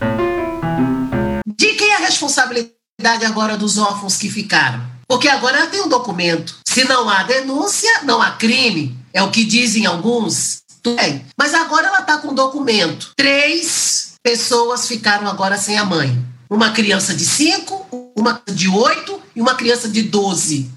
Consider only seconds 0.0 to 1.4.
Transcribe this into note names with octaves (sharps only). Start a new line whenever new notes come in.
A2
F4
E4
E3
C3
C#2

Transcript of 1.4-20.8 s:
De quem é a responsabilidade agora dos órfãos que ficaram? Porque agora ela tem um documento. Se não há denúncia, não há crime. É o que dizem alguns. Tudo bem. Mas agora ela está com um documento. Três pessoas ficaram agora sem a mãe. Uma criança de cinco, uma de oito e uma criança de doze.